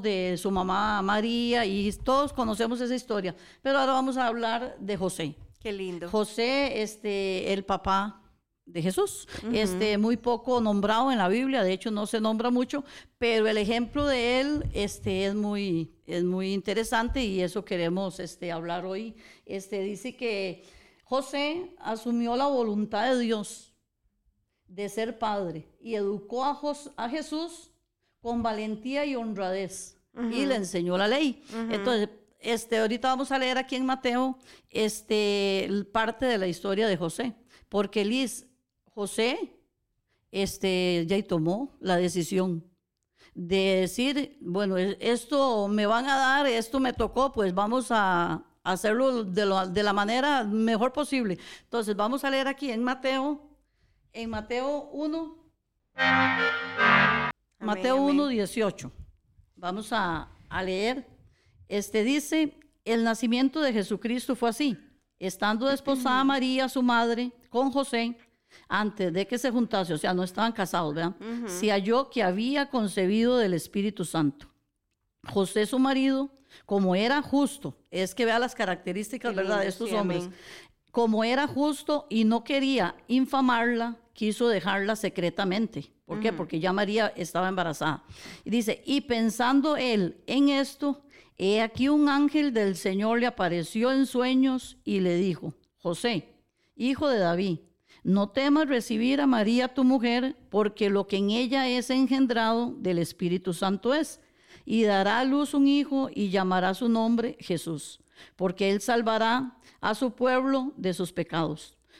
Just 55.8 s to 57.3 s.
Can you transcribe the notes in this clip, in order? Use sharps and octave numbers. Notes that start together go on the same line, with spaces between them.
G#2 F3 C4 C5 D#5
A#4 D5
D2 D3 G3 A#3 G#4 C5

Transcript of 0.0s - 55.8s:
de su mamá María y todos conocemos esa historia, pero ahora vamos a hablar de José. Qué lindo. José, este, el papá de Jesús. Este muy poco nombrado en la Biblia, de hecho no se nombra mucho, pero el ejemplo de él este es muy es muy interesante y eso queremos este hablar hoy. Este dice que José asumió la voluntad de Dios de ser padre y educó a, a Jesús con valentía y honradez y le enseñó la ley. Entonces, este ahorita vamos a leer aquí en Mateo este parte de la historia de José, porque Liz José este, ya tomó la decisión de decir, bueno, esto me van a dar, esto me tocó, pues vamos a hacerlo de, la manera mejor posible. Entonces, vamos a leer aquí en Mateo, en Mateo 1,